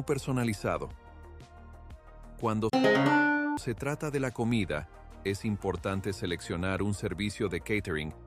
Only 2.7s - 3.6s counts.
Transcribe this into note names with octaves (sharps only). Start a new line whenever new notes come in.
C4
G#3
C#3
D4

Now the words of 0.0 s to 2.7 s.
personalizado. Cuando